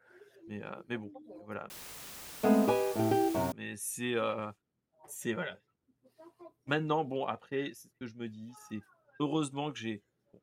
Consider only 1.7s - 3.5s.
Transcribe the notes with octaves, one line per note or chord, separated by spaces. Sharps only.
G#3 A3 B3 C4
G4 B4 D#5 G#5
A2 G4
G4
F#2 C3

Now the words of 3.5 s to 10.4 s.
Mais c'est. Euh, c'est. Voilà. Maintenant, bon, après, c'est ce que je me dis, c'est heureusement que j'ai.